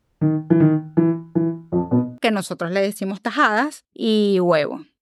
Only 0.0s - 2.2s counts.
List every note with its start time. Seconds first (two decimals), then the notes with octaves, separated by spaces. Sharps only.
0.21 D#3
0.50 E3
0.60 D#3
0.97 E3
1.35 E3
1.72 F2 F3
1.91 B2 B3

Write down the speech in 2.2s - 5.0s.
que nosotros le decimos tajadas y huevo.